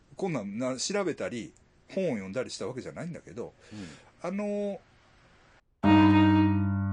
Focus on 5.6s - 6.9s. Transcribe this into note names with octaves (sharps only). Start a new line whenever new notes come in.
G2 D#4
D#4